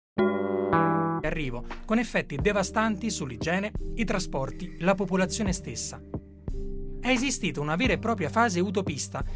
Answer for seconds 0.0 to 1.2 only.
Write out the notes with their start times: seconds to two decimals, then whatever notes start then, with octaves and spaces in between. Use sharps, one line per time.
0.18 G2 G#3 F#4
0.73 E3